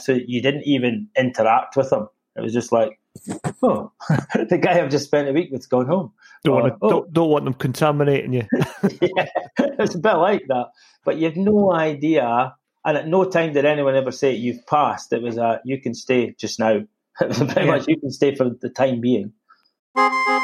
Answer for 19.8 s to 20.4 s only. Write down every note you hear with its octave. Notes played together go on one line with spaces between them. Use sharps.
C4 G#4 C6
C6
C4 G#4